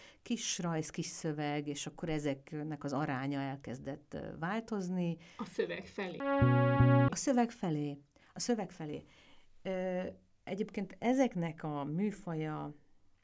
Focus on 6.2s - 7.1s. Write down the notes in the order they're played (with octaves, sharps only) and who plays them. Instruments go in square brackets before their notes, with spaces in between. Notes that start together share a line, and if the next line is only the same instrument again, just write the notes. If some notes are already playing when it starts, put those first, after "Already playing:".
Already playing: [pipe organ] C#4
[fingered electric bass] B2
B2